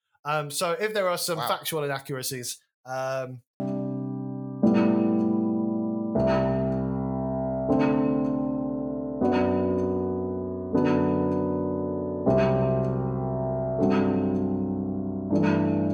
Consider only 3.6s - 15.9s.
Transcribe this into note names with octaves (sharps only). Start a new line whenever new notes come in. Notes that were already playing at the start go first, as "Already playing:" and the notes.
Already playing: C3 G3 D4 G4
A2 G3 B3 E4
C2 C3 G3
D3 A3 C4
F#2 F#3 B3 D4 F#4
F#2 D3 F#3 B3
C2 C3 F#3 C4 G4
G2 F#3 C4 F#4 A4
G2 E3 A3 D4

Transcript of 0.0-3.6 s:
Um, so if there are some Wow. factual inaccuracies, um,